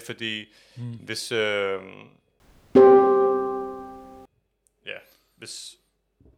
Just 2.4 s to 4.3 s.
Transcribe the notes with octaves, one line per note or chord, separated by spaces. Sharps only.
C4 G4 C5